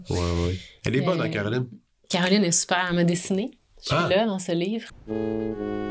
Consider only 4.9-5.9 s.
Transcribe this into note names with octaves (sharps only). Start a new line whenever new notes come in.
A2 G#4
G#2 F#4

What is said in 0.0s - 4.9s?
euh. Ouais, ouais. Elle est bonne, Euh, hein, Caroline? Caroline est super. Elle m'a dessiné. Je suis Ah. là dans ce livre.